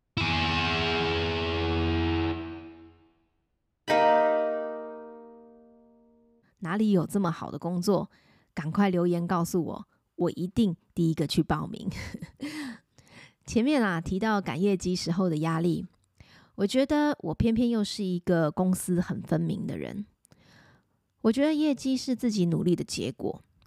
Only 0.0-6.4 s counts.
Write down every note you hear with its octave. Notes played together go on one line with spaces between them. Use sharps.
E4 G#4
A#3 D#4 G4 B5